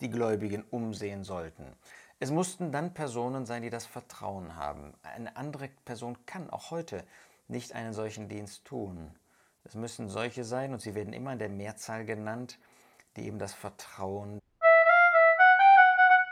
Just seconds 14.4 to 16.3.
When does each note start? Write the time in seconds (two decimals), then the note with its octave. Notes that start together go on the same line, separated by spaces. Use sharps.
14.63 E5
14.85 E5
14.90 F5
15.14 E5
15.39 F#5
15.59 G5
15.77 F#5
15.97 F#5
16.10 F#5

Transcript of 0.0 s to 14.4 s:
die Gläubigen umsehen sollten. Es mussten dann Personen sein, die das Vertrauen haben. Eine andere Person kann auch heute nicht einen solchen Dienst tun. Es müssen solche sein, und sie werden immer in der Mehrzahl genannt, die eben das Vertrauen